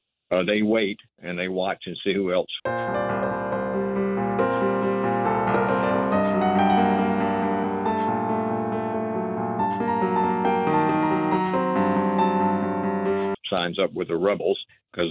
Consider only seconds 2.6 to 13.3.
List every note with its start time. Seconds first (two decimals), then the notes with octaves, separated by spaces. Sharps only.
2.65 A#2 C5
2.87 C2
2.94 D5
3.09 C2
3.23 C5
3.30 C2
3.52 C2 C5
3.73 G3
3.96 G3
4.17 A#2
4.39 C4 A#4
4.61 G3
4.82 G3
5.04 A#2
5.25 C2 A4
5.47 C2
5.54 A#4
5.69 C4
5.83 D5
5.91 C2
6.12 G2 D#5
6.34 F#3
6.41 F#5
6.55 G2 G5
6.70 F#5
6.77 A#3
6.99 A#3
7.20 G2
7.42 G2
7.63 G2
7.85 A3 A5
8.08 A#2
8.29 A3
8.50 A#2
8.72 A3
8.94 A3
9.15 F#3
9.37 A#2
9.58 G2 A5
9.80 A#3
9.88 A#5
10.01 F#3
10.16 A5
10.24 A#3
10.45 A#3 G5
10.67 D#3
10.73 A5
10.89 D#3
11.03 A#5
11.10 F#3
11.31 F#3 A#5
11.54 C4
11.75 G2
11.96 G2
12.18 F#3 A5
12.40 G2
12.62 G2
12.83 G2
13.05 G3